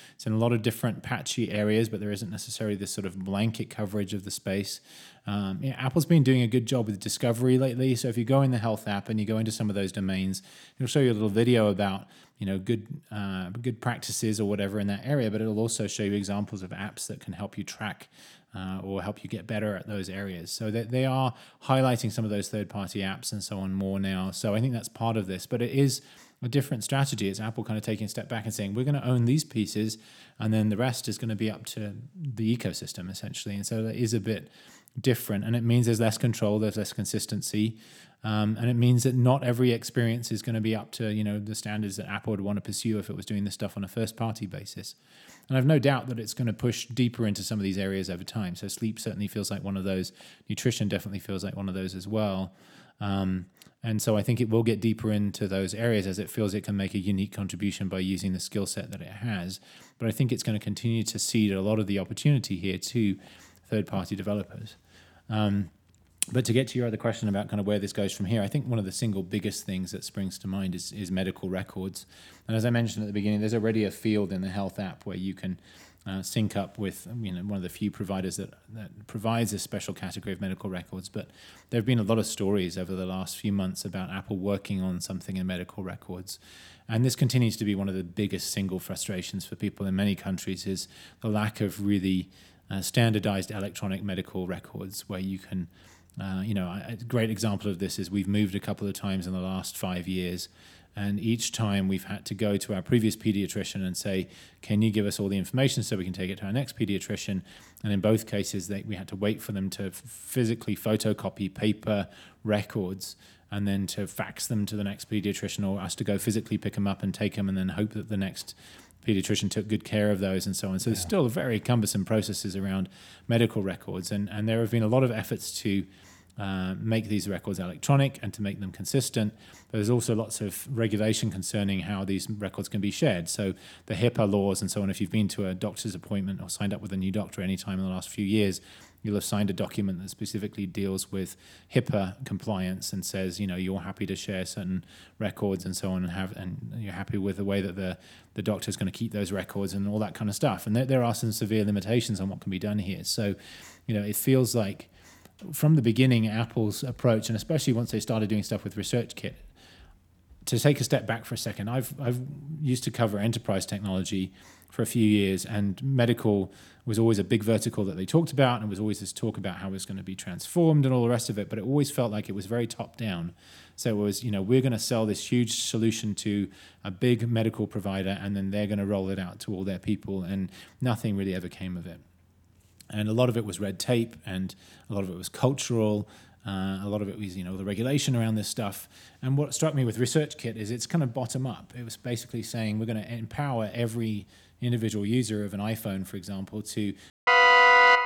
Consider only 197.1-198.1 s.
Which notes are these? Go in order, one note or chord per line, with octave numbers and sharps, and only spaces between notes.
B4 F5 F#5 B5 C6 D#6